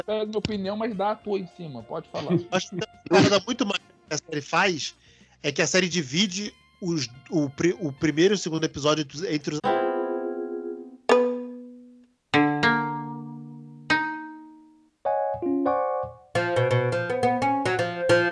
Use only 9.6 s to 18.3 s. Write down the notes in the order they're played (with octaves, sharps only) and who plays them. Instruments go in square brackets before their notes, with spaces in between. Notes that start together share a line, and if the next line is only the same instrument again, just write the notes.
[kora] B3 C4 E4 [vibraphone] F4 G#4
[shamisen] B3 B4
[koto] D3
A#3
D#4
[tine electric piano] C#5 D#5 F#5 G#5
C#4 F4
C5 D5 F#5 G#5 C#6 D6
[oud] F3
B2
B2
F3
B3
B3
C#4
F#3
F3
F3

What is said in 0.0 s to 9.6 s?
Pega minha opinião, mas dá a tua em cima. Pode falar. Eu acho uma parada muito maneira que a série faz é que a série divide os, o, o primeiro e o segundo episódio entre os